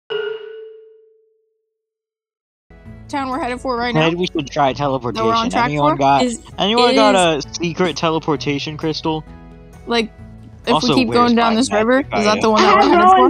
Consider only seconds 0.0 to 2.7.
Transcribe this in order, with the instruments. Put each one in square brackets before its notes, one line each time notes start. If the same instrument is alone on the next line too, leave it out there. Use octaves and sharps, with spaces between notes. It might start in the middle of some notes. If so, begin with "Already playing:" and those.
[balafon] G#4 A4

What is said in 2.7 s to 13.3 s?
town we're headed for right now? Maybe we should try teleportation. track anyone for? got is anyone it got a secret teleportation crystal? Like if Also, we keep going down this river, is that the one that we're headed rowan for?